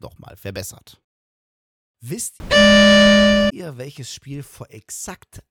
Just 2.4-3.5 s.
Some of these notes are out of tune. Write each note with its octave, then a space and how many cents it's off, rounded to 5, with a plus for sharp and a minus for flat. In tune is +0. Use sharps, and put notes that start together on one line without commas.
G#3 +0 D5 +0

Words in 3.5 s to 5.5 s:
ihr, welches Spiel vor exakt